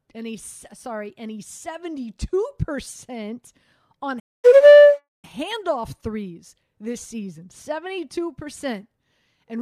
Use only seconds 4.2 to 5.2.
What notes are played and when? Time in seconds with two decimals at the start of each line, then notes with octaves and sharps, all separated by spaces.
4.45 B4
4.53 C#5
4.62 D5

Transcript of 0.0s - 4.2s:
and he's sorry, and he's 72% on